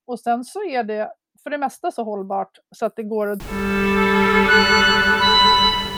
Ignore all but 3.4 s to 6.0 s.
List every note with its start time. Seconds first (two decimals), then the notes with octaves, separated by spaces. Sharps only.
3.51 G3 A4
4.48 F#6
5.20 B5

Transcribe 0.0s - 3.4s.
Och sen så är det för det mesta så hållbart så att det går att